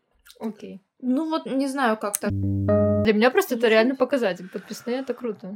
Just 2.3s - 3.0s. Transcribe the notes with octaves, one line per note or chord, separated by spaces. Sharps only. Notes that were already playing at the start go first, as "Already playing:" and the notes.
Already playing: G2
G2
G#3 D#5